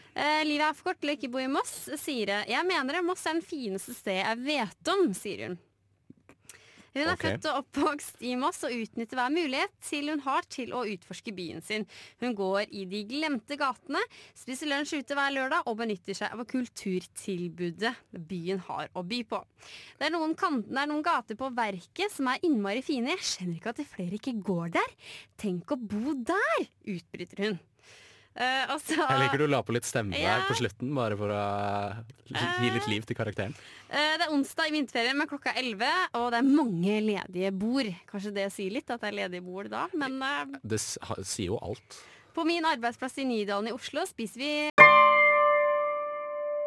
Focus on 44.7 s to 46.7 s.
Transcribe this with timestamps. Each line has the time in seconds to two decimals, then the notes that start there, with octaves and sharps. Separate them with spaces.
44.78 D5 C6